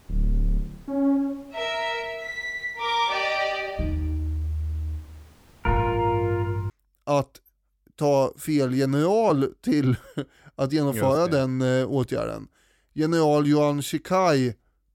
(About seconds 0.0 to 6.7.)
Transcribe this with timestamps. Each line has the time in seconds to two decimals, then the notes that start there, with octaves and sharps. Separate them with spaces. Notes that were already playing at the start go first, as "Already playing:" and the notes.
0.09 D1
0.88 C#4
1.54 A#4 E5
2.20 B6
2.78 A#4 D6
3.09 G4 D5 D#5
3.79 D#2 D#4
5.65 A1 G2 F4 A#4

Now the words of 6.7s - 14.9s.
att ta fel general till att genomföra den eh, åtgärden. General Yuan Shikai